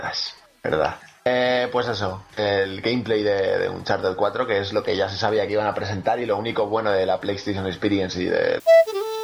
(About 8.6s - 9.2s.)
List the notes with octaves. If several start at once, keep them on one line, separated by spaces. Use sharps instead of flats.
E5
A4
G4
A4